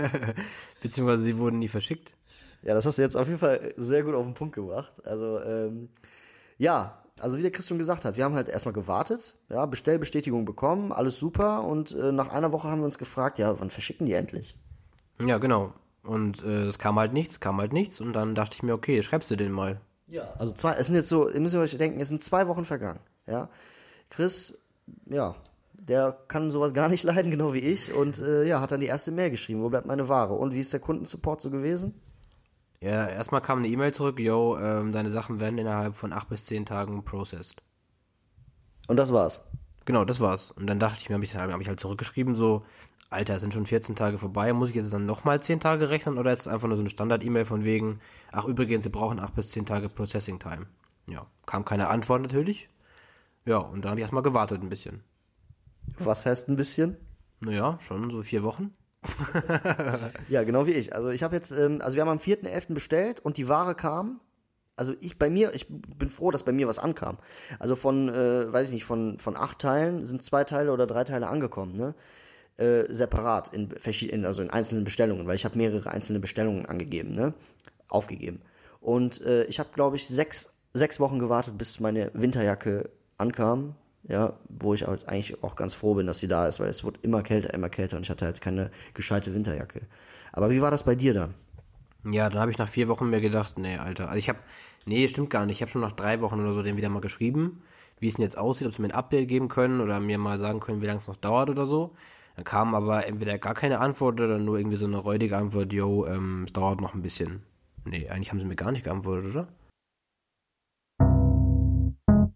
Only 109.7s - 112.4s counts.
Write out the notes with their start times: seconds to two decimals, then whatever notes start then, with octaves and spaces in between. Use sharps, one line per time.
111.00 C#2 G2 C3
112.08 F#1 F2 C3 G#3